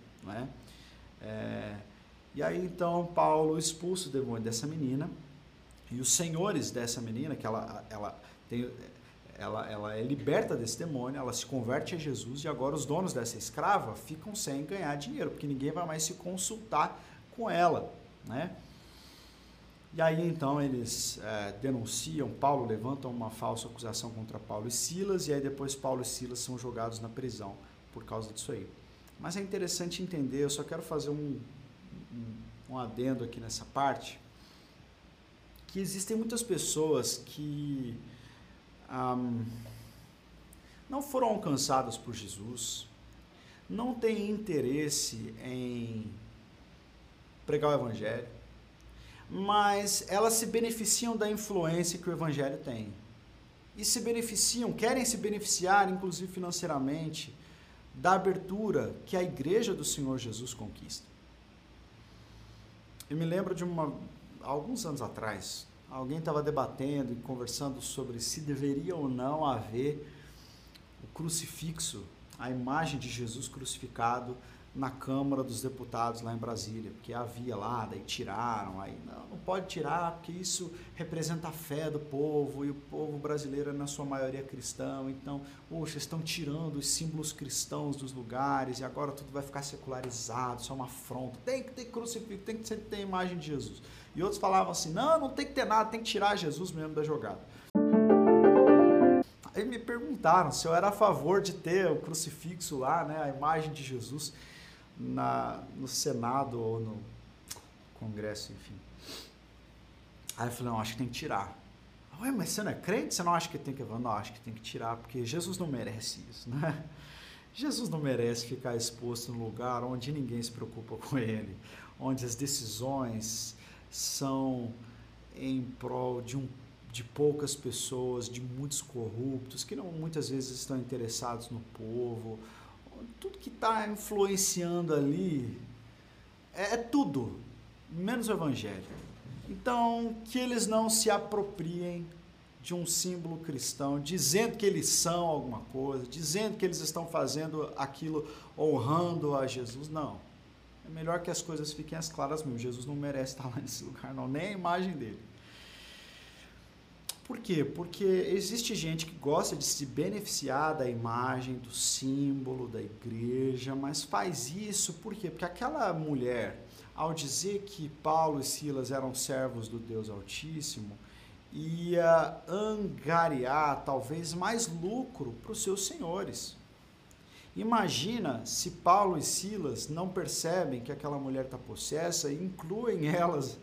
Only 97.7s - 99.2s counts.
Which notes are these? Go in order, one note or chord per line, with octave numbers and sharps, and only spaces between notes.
A3 D4
A3
D4 G4
F4 A4
D4 G4
G4 C5
D4 G4
F4
D4
C4 F4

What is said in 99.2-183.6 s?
Aí me perguntaram se eu era a favor de ter o crucifixo lá, né, a imagem de Jesus, na, no Senado ou no Congresso, enfim. Aí eu falei, não, acho que tem que tirar. Ué, mas você não é crente? Você não acha que tem que... Não, acho que tem que tirar, porque Jesus não merece isso, né? Jesus não merece ficar exposto num lugar onde ninguém se preocupa com ele, onde as decisões são em prol de, um, de poucas pessoas, de muitos corruptos, que não muitas vezes estão interessados no povo, tudo que está influenciando ali é, é tudo, menos o evangelho. Então, que eles não se apropriem de um símbolo cristão, dizendo que eles são alguma coisa, dizendo que eles estão fazendo aquilo honrando a Jesus. Não. É melhor que as coisas fiquem as claras mesmo. Jesus não merece estar lá nesse lugar, não, nem a imagem dele. Por quê? Porque existe gente que gosta de se beneficiar da imagem, do símbolo da igreja, mas faz isso por quê? Porque aquela mulher, ao dizer que Paulo e Silas eram servos do Deus Altíssimo, ia angariar talvez mais lucro para os seus senhores. Imagina se Paulo e Silas não percebem que aquela mulher está possessa e incluem elas,